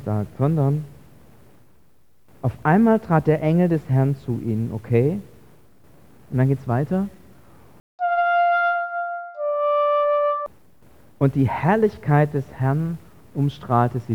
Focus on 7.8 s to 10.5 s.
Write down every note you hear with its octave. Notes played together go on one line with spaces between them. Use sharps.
F5
D5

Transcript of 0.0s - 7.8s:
sagt, sondern auf einmal trat der Engel des Herrn zu ihnen, okay? Und dann geht es weiter